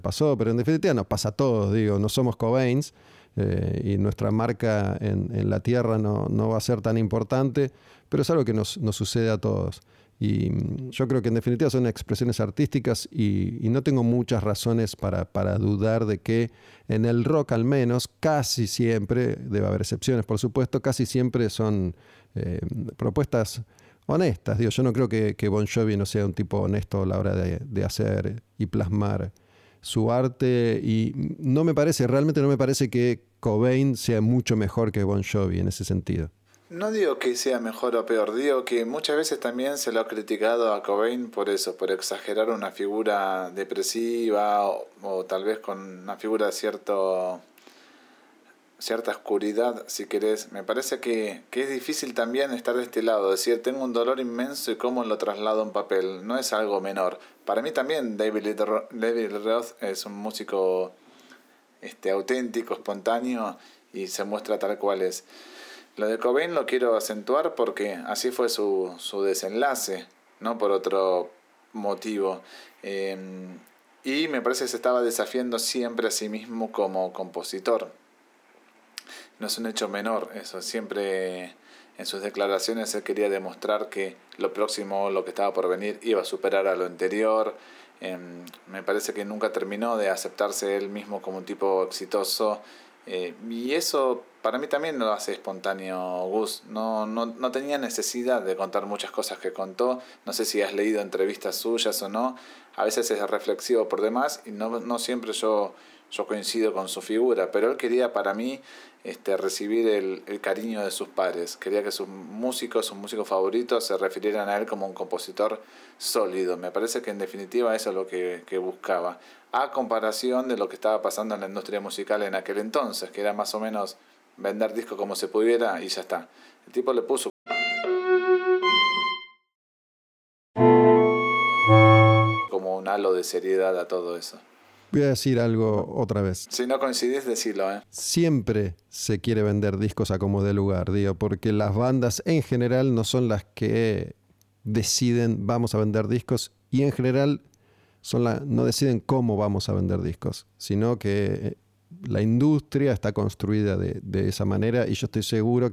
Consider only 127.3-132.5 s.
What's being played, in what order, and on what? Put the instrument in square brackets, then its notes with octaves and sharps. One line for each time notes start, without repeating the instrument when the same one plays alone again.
[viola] F5
F#4
C6
[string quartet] B2 A3 F4
C#6
[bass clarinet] A2